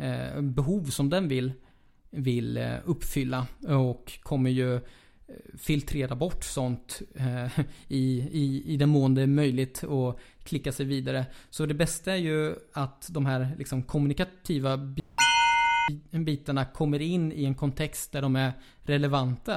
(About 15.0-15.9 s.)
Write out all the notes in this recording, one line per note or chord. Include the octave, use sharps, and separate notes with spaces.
A#5 F#6 C7 D#7 F#7 G7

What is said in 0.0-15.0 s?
behov som den vill, vill uppfylla och kommer ju filtrera bort sånt eh, i, i, i den mån det är möjligt och klicka sig vidare. Så det bästa är ju att de här liksom, kommunikativa